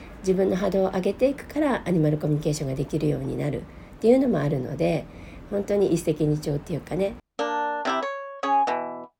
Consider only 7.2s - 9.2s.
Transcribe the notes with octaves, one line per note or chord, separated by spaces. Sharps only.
A#3 D4
C3 E4 G4
C#5
C#4 G#4 C#5
B2 E3